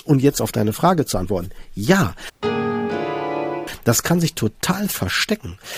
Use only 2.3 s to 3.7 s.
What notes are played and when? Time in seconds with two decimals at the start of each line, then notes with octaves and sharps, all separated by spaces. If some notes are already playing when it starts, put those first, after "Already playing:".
2.43 F#2 A2 D3 A#3 D4 G#4
2.90 D3 D4 E4 F4 B4 C#5